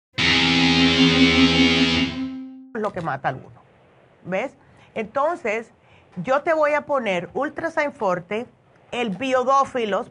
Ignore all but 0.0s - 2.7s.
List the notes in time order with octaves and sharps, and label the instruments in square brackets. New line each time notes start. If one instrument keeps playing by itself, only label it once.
[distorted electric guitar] E2 [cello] C4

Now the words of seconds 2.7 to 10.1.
es lo que mata a alguno. ¿Ves? Entonces, yo te voy a poner Ultrasign Forte, el biodófilos,